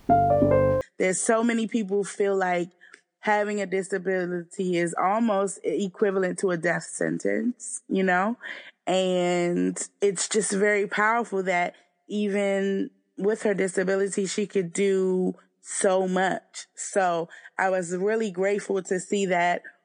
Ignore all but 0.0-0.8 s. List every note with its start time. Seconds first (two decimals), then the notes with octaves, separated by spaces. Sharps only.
0.09 G1 F5
0.30 D5
0.42 G1
0.51 C5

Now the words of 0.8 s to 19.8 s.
there's so many people feel like having a disability is almost equivalent to a death sentence, you know? And it's just very powerful that even with her disability, she could do so much. So I was really grateful to see that